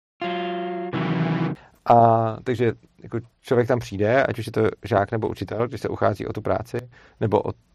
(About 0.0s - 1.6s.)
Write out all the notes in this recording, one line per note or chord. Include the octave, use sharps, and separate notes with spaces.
F#3 F4
C3 D#3 E3 F#3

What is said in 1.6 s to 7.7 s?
A takže jako člověk tam přijde, ať už je to žák nebo učitel, když se uchází o tu práci, nebo o